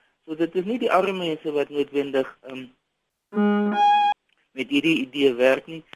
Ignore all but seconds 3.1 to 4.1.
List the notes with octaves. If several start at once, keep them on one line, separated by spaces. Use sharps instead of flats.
G#3
G#5